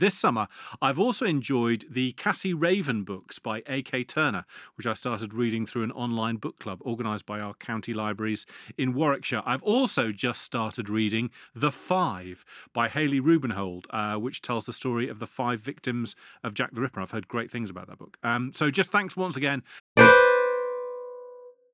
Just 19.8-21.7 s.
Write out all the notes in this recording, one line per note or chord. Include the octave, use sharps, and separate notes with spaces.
B4 C5 D5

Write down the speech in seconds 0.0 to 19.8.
This summer, I've also enjoyed the Cassie Raven books by A.K. Turner, which I started reading through an online book club organised by our county libraries in Warwickshire. I've also just started reading The Five by Hallie Rubenhold, uh, which tells the story of the five victims of Jack the Ripper. I've heard great things about that book. Um, so just thanks once again,